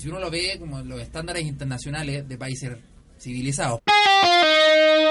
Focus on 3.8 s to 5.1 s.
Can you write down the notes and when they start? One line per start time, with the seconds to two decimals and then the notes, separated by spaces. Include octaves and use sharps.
3.89 G#4
4.07 G4
4.24 F4
4.43 D#4